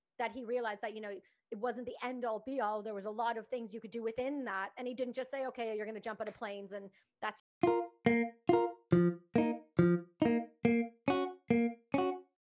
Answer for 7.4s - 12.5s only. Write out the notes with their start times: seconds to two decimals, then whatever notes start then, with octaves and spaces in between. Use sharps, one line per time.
7.63 F4 A#4
8.06 A#3
8.49 F4 A#4
8.92 F3
9.36 A#3 D#4
9.79 F3
10.22 A#3 D#4
10.65 A#3
11.08 C#4 F#4
11.50 A#3
11.94 C#4 F#4